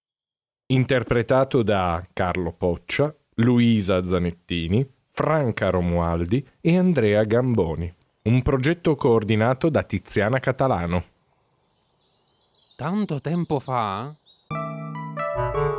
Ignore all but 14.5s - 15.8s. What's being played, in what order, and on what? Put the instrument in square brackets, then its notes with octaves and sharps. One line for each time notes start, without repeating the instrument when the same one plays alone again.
[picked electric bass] D#3 A3 C#4 [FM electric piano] E5 D6
[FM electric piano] B5
D5 E5
[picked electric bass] G#1 [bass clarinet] B2
[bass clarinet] D3 [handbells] G#4 C#6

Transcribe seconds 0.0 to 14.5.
Interpretato da Carlo Poccia, Luisa Zanettini, Franca Romualdi e Andrea Gamboni. Un progetto coordinato da Tiziana Catalano. Tanto tempo fa,